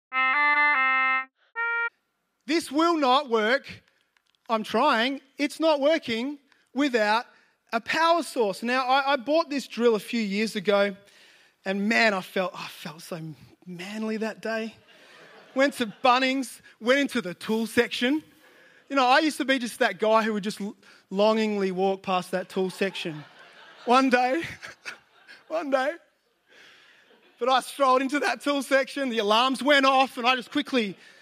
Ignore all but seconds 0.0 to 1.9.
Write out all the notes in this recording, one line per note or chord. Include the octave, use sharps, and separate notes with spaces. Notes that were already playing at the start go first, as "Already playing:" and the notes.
C4
D4
D4
C4
A#4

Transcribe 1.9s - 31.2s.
This will not work. I'm trying. It's not working without a power source. Now, I, I bought this drill a few years ago, and man, I felt, I felt so manly that day. Went to Bunnings, went into the tool section. You know, I used to be just that guy who would just longingly walk past that tool section. One day, one day, but I strolled into that tool section, the alarms went off, and I just quickly,